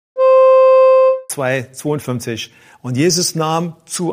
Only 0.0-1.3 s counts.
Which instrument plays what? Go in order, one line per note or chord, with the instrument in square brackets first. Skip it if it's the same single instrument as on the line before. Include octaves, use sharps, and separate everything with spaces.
[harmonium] C5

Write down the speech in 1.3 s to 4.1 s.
2, 52. Und Jesus nahm zu